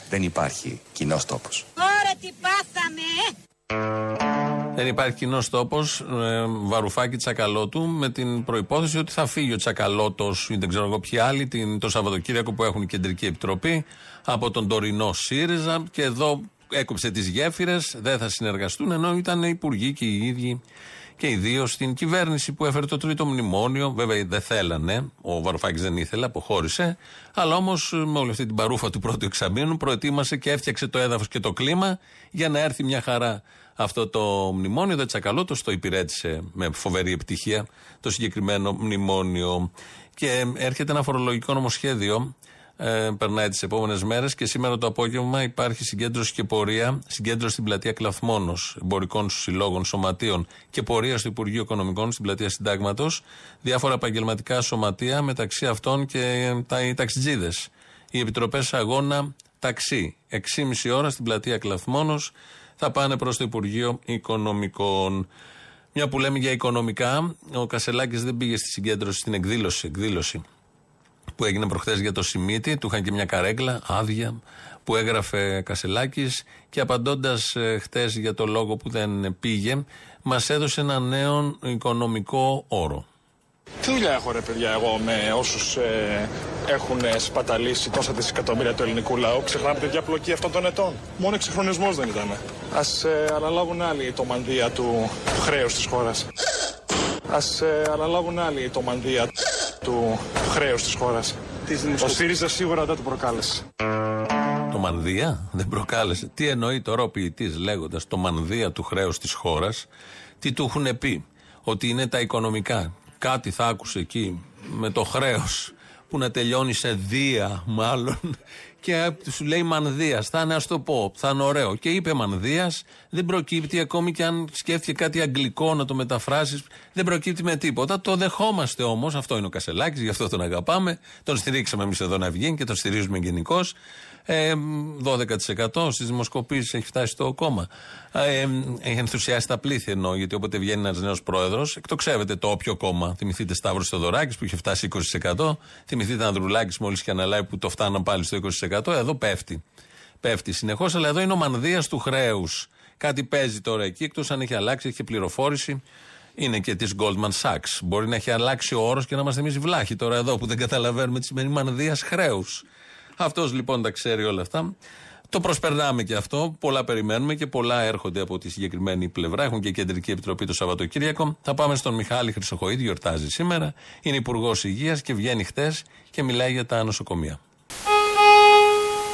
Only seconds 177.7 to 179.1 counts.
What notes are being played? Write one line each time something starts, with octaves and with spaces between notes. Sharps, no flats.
G#4
G#4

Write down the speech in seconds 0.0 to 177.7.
Δεν υπάρχει κοινός τόπος. Ωραία τι πάθαμε! Δεν υπάρχει κοινός τόπος, ε, βαρουφάκι τσακαλώτου, με την προπόθεση ότι θα φύγει ο τσακαλώτος ή δεν ξέρω εγώ ποιοι άλλοι την, το Σαββατοκύριακο που έχουν κεντρική επιτροπή από τον τωρινό ΣΥΡΙΖΑ και εδώ έκοψε τις γέφυρες, δεν θα συνεργαστούν, ενώ ήταν υπουργοί και οι ίδιοι και οι δύο στην κυβέρνηση που έφερε το τρίτο μνημόνιο. Βέβαια δεν θέλανε, ο Βαρουφάκης δεν ήθελε, αποχώρησε. Αλλά όμως με όλη αυτή την παρούφα του πρώτου εξαμήνου προετοίμασε και έφτιαξε το έδαφος και το κλίμα για να έρθει μια χαρά αυτό το μνημόνιο. Δεν τσακαλώτος το υπηρέτησε με φοβερή επιτυχία το συγκεκριμένο μνημόνιο. Και έρχεται ένα φορολογικό νομοσχέδιο ε, περνάει τις επόμενες μέρες και σήμερα το απόγευμα υπάρχει συγκέντρωση και πορεία, συγκέντρωση στην πλατεία Κλαθμόνος εμπορικών συλλόγων, σωματείων και πορεία στο Υπουργείο Οικονομικών στην πλατεία Συντάγματος. Διάφορα επαγγελματικά σωματεία, μεταξύ αυτών και τα, οι ταξιτζίδες. Οι επιτροπές αγώνα ταξί. 6,5 ώρα στην πλατεία Κλαθμόνος θα πάνε προς το Υπουργείο Οικονομικών. Μια που λέμε για οικονομικά, ο Κασελάκης δεν πήγε στη συγκέντρωση, στην εκδήλωση, εκδήλωση που έγινε προχθές για το Σιμίτι, του είχαν και μια καρέκλα άδεια που έγραφε Κασελάκης και απαντώντας ε, χτε για το λόγο που δεν πήγε, μας έδωσε ένα νέο οικονομικό όρο. Τι δουλειά έχω ρε παιδιά εγώ με όσους ε, έχουν σπαταλήσει τόσα δισεκατομμύρια του ελληνικού λαού; Ξεχνάμε τη διαπλοκή αυτών των ετών. Μόνο εξυγχρονισμός δεν ήταν. Α ε, αναλάβουν άλλοι το μανδύα του, του χρέους της χώρας. Α ε, αναλάβουν άλλοι το μανδύα του χρέους της χώρας. Ο ΣΥΡΙΖΑ σίγουρα δεν το προκάλεσε. Το μανδύα δεν προκάλεσε. Τι εννοεί τώρα ο ποιητής λέγοντας το μανδύα του χρέους της χώρας, τι του έχουν πει; Ότι είναι τα οικονομικά. Κάτι θα άκουσε εκεί με το χρέος που να τελειώνει σε δία μάλλον και σου λέει Μανδία. Θα είναι, ας το πω, θα είναι ωραίο. Και είπε Μανδία, δεν προκύπτει ακόμη και αν σκέφτηκε κάτι αγγλικό να το μεταφράσεις, δεν προκύπτει με τίποτα. Το δεχόμαστε όμως, αυτό είναι ο Κασελάκης, γι' αυτό τον αγαπάμε. Τον στηρίξαμε εμείς εδώ να βγει και τον στηρίζουμε γενικώς. Ε, 12% στις δημοσκοπήσεις έχει φτάσει το κόμμα. Ε, έχει ενθουσιάσει τα πλήθη ενώ, γιατί όποτε βγαίνει ένας νέος πρόεδρος, εκτοξεύεται το όποιο κόμμα. Θυμηθείτε Σταύρος Θεοδωράκης που είχε φτάσει 20%. Θυμηθείτε Ανδρουλάκης μόλις και αναλάβει που το φτάναν πάλι στο 20%. Εδώ πέφτει. Πέφτει συνεχώς, αλλά εδώ είναι ο μανδύας του χρέους. Κάτι παίζει τώρα εκεί, εκτός αν έχει αλλάξει, έχει και πληροφόρηση. Είναι και της Goldman Sachs. Μπορεί να έχει αλλάξει ο όρος και να είμαστε εμεί βλάχοι τώρα εδώ που δεν καταλαβαίνουμε τι σημαίνει μανδύας χρέους. Αυτός λοιπόν τα ξέρει όλα αυτά. Το προσπερνάμε και αυτό. Πολλά περιμένουμε και πολλά έρχονται από τη συγκεκριμένη πλευρά. Έχουν και κεντρική επιτροπή το Σαββατοκύριακο. Θα πάμε στον Μιχάλη Χρυσοχοίδη, γιορτάζει σήμερα. Είναι υπουργός Υγείας και βγαίνει χτες και μιλάει για τα νοσοκομεία.